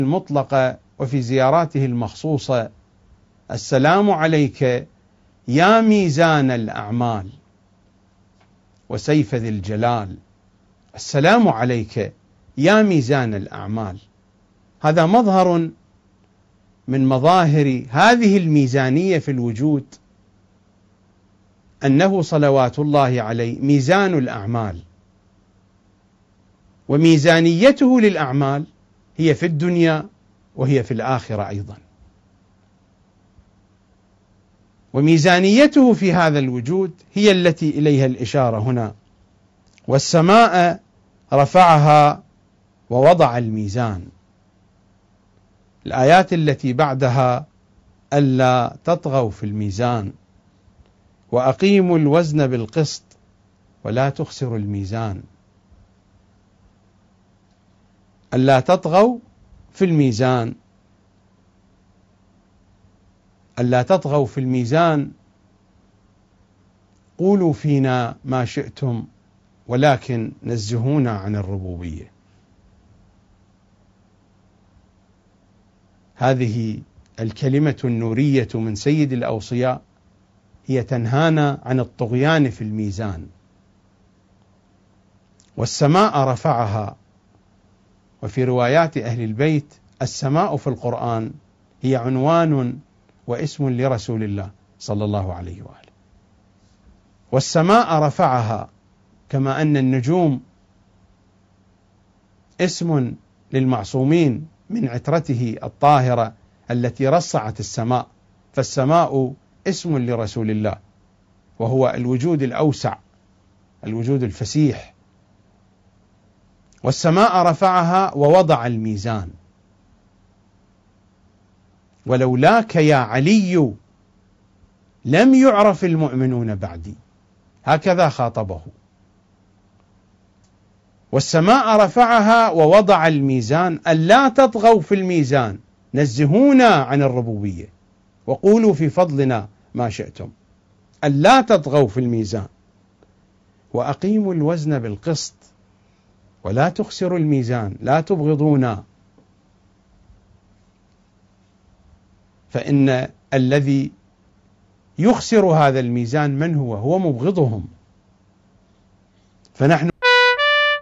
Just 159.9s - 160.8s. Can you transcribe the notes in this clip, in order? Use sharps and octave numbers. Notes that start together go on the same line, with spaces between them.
B4
D5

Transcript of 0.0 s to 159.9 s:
المطلقة وفي زياراته المخصوصة. السلام عليك يا ميزان الأعمال وسيف ذي الجلال. السلام عليك يا ميزان الأعمال. هذا مظهر من مظاهر هذه الميزانية في الوجود أنه صلوات الله عليه ميزان الأعمال. وميزانيته للأعمال هي في الدنيا وهي في الآخرة أيضا. وميزانيته في هذا الوجود هي التي إليها الإشارة هنا. والسماء رفعها ووضع الميزان. الآيات التي بعدها ألا تطغوا في الميزان وأقيموا الوزن بالقسط ولا تخسروا الميزان. ألا تطغوا في الميزان. ألا تطغوا في الميزان. قولوا فينا ما شئتم ولكن نزهونا عن الربوبية. هذه الكلمة النورية من سيد الأوصياء هي تنهانا عن الطغيان في الميزان. والسماء رفعها. وفي روايات أهل البيت السماء في القرآن هي عنوان واسم لرسول الله صلى الله عليه وآله. والسماء رفعها كما أن النجوم اسم للمعصومين. من عترته الطاهرة التي رصعت السماء فالسماء اسم لرسول الله وهو الوجود الأوسع الوجود الفسيح. والسماء رفعها ووضع الميزان. ولولاك يا علي لم يعرف المؤمنون بعدي. هكذا خاطبه. والسماء رفعها ووضع الميزان ألا تطغوا في الميزان. نزهونا عن الربوبية. وقولوا في فضلنا ما شئتم. ألا تطغوا في الميزان. وأقيموا الوزن بالقسط. ولا تخسروا الميزان. لا تبغضونا. فإن الذي يخسر هذا الميزان من هو؟ هو مبغضهم. فنحن